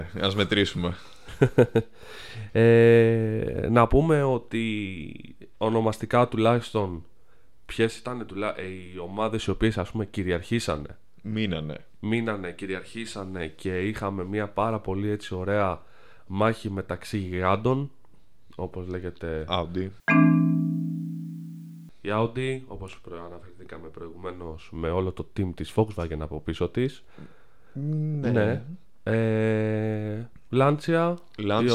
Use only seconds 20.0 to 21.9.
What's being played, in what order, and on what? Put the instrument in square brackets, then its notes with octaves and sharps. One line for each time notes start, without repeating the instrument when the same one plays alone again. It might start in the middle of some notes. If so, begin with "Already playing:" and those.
[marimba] E3 A3 C4 D4